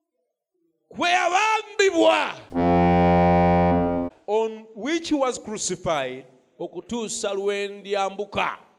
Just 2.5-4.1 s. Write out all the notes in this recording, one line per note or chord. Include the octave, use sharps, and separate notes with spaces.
F2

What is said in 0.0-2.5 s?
kwe yabambibwa